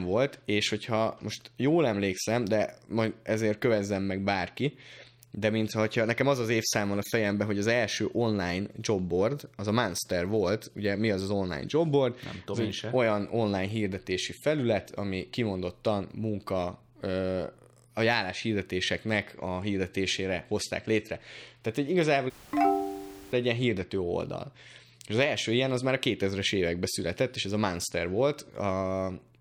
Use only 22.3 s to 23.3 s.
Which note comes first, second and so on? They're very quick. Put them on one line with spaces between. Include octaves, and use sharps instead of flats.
D4 F5 G5 G4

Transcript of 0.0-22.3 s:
volt, és hogyha most jól emlékszem, de majd ezért kövezzem meg bárki, de mint hogyha nekem az az évszámon a fejemben, hogy az első online jobboard, az a Monster volt, ugye mi az az online jobboard? Nem tudom én se. Olyan online hirdetési felület, ami kimondottan munka a járás hirdetéseknek a hirdetésére hozták létre. Tehát egy, igazából